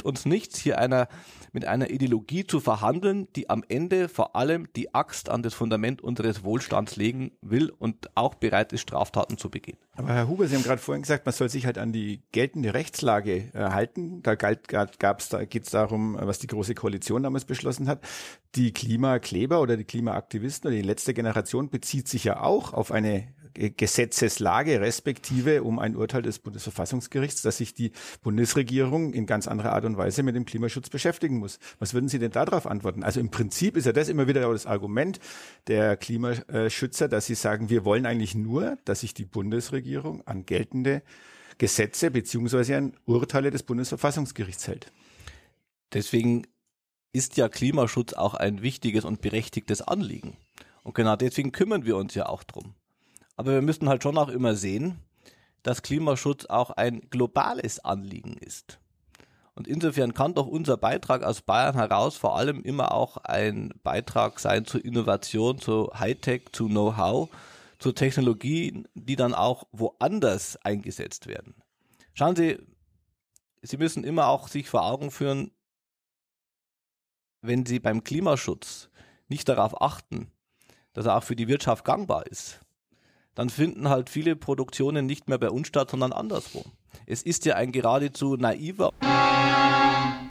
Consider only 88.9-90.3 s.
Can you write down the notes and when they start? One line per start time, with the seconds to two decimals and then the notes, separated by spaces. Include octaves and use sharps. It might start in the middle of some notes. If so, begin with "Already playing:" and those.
89.03 C4 C#4 G4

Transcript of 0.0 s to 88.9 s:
uns nichts, hier einer, mit einer Ideologie zu verhandeln, die am Ende vor allem die Axt an das Fundament unseres Wohlstands legen will und auch bereit ist, Straftaten zu begehen. Aber Herr Huber, Sie haben gerade vorhin gesagt, man soll sich halt an die geltende Rechtslage äh, halten. Da galt, gab's, da geht es darum, was die große Koalition damals beschlossen hat. Die Klimakleber oder die Klimaaktivisten oder die letzte Generation bezieht sich ja auch auf eine Gesetzeslage respektive um ein Urteil des Bundesverfassungsgerichts, dass sich die Bundesregierung in ganz anderer Art und Weise mit dem Klimaschutz beschäftigen muss. Was würden Sie denn darauf antworten? Also im Prinzip ist ja das immer wieder das Argument der Klimaschützer, dass sie sagen, wir wollen eigentlich nur, dass sich die Bundesregierung an geltende Gesetze beziehungsweise an Urteile des Bundesverfassungsgerichts hält. Deswegen ist ja Klimaschutz auch ein wichtiges und berechtigtes Anliegen. Und genau deswegen kümmern wir uns ja auch drum. Aber wir müssen halt schon auch immer sehen, dass Klimaschutz auch ein globales Anliegen ist. Und insofern kann doch unser Beitrag aus Bayern heraus vor allem immer auch ein Beitrag sein zur Innovation, zu Hightech, zu Know-how, zu Technologien, die dann auch woanders eingesetzt werden. Schauen Sie, Sie müssen immer auch sich vor Augen führen, wenn Sie beim Klimaschutz nicht darauf achten, dass er auch für die Wirtschaft gangbar ist, dann finden halt viele Produktionen nicht mehr bei uns statt, sondern anderswo. Es ist ja ein geradezu naiver